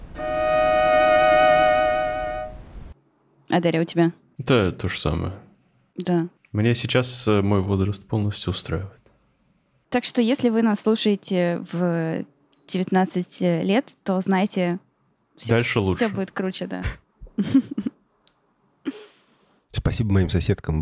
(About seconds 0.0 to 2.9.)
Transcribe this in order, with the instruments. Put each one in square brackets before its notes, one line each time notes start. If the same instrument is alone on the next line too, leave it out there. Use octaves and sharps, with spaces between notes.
[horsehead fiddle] D#5 F#5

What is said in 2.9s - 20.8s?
А Дарья, у тебя? Да, то же самое. Да. Мне сейчас э, мой возраст полностью устраивает. Так что, если вы нас слушаете в 19 лет, то знайте, все, Дальше лучше. Все будет круче, да. Спасибо моим соседкам.